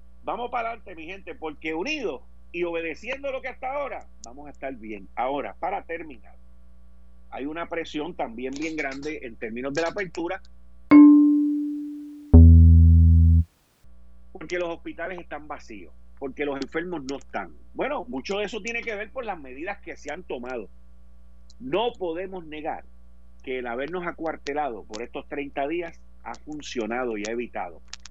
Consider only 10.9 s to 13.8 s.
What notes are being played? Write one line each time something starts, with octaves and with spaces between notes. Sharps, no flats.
D4
E2